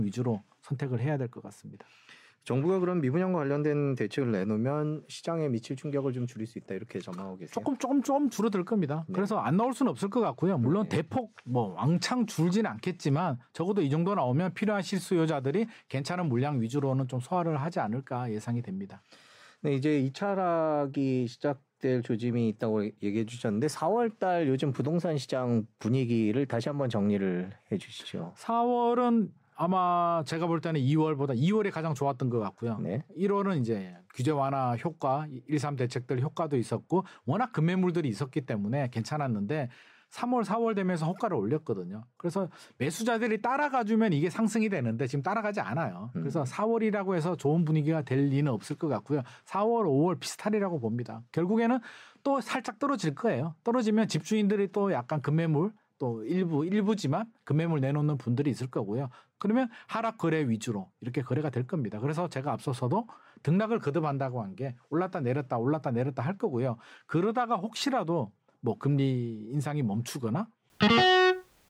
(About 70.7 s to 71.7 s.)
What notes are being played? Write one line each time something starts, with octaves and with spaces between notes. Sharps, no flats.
G#3
A#3
F#4